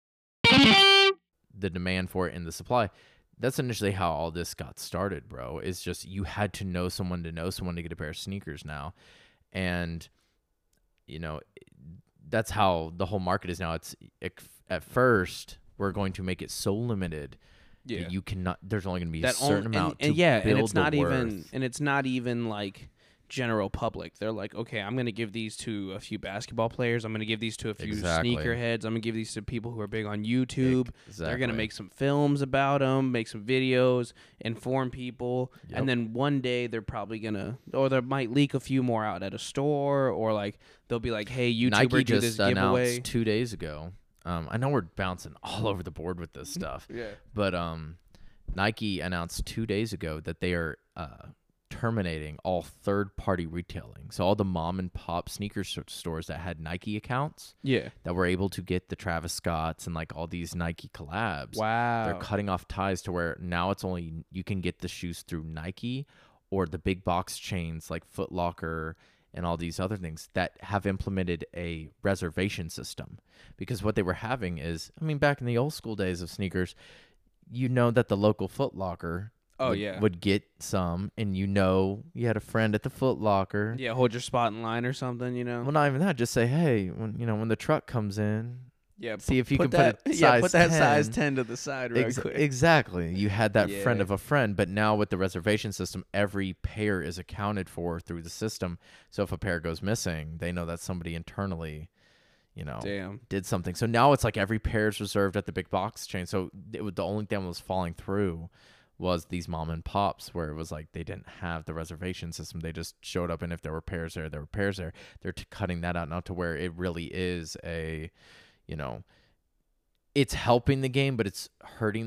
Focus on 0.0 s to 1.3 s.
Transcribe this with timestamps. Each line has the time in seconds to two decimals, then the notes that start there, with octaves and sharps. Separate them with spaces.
0.45 A#4
0.51 C4
0.58 C#4
0.64 A3
0.71 G4